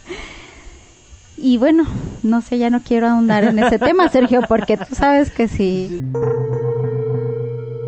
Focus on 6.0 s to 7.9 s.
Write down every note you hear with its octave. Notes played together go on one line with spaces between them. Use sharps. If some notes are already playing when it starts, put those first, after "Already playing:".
Already playing: C3
A#4
B2 A4
B2 A#4
B2
B2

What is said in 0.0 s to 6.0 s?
y bueno, no sé, ya no quiero ahondar en ese tema, Sergio, porque tú sabes que si